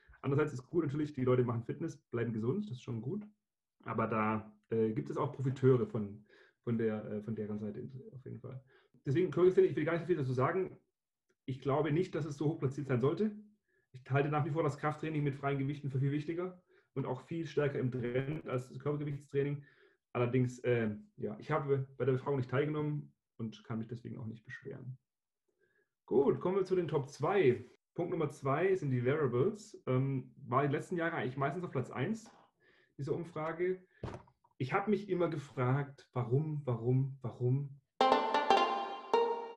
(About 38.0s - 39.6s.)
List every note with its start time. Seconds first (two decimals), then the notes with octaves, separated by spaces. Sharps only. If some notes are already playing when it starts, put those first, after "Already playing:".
38.01 C4
38.12 D4
38.34 D4
38.50 G4
38.57 F4
39.13 A#4